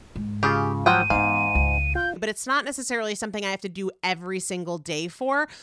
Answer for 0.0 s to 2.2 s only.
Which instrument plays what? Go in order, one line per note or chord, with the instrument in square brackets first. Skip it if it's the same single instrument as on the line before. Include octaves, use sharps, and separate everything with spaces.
[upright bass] G#2
[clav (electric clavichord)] C#3 F4 [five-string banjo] G4 G#4
[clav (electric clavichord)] F3 F#3 [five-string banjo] C5 F#5 G5 [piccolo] D#7
[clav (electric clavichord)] G#2 [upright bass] E3 B3 [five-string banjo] F5
[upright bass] C#2
[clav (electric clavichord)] F4 [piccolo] G6